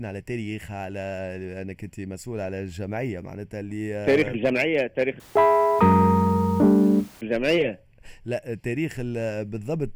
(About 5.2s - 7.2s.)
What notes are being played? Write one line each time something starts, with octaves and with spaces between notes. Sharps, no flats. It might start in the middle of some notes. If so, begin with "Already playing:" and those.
G#4 E5 B5
F#2 F#3 G#3 A#4 A#5 D#6
G3 A3 D4